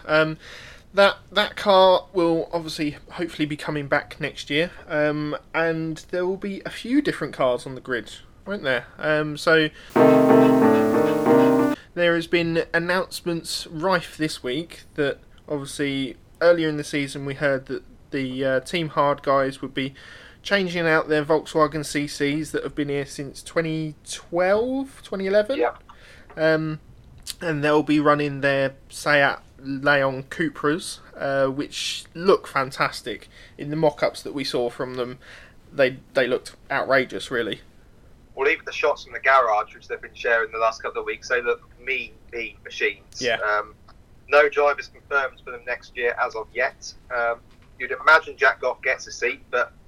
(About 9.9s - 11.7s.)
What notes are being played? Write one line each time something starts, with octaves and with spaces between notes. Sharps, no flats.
C3 D#3 A3 D#4
C3 D#3 A3
A2 A3 D4
D#3 A3 D4
C3 D#3 A#3 D4
D4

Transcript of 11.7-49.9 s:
there has been announcements rife this week that obviously earlier in the season we heard that the uh, Team Hard guys would be changing out their Volkswagen CCs that have been here since 2012, 2011. Yeah. Um, and they'll be running their Seat Leon Cupras, uh, which look fantastic. In the mock-ups that we saw from them, they they looked outrageous, really. Well, even the shots from the garage, which they've been sharing the last couple of weeks, they look mean, mean machines. Yeah. Um, no drivers confirmed for them next year as of yet. Um, you'd imagine Jack Goff gets a seat, but